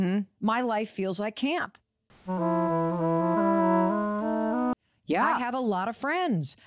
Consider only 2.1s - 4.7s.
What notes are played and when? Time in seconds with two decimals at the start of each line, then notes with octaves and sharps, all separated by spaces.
2.27 F#3
2.38 F3 E4
2.69 E3
2.91 F3
2.99 E3 E4
3.20 F3
3.36 G#3
3.40 G3
3.61 F#3
3.91 G#3
4.22 A3 D#4
4.52 B3